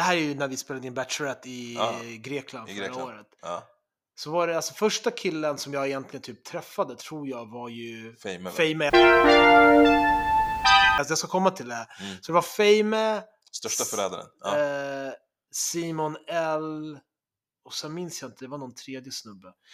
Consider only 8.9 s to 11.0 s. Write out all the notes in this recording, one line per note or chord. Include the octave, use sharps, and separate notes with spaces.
F4 A#4 E5 G5
D4 A#4 F5
A5
G5 A5 B5 D#6 G6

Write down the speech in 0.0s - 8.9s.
här är ju när vi spelade in Bachelorette i Ja, Grekland i förra Grekland. året. Ja, Så var det alltså första killen som jag egentligen typ träffade tror jag var ju Fame? Fame,